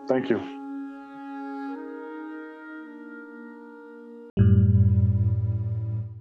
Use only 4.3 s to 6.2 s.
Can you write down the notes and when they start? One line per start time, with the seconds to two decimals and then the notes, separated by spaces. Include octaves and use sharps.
4.37 F#2 A2 G3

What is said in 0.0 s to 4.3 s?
Thank you.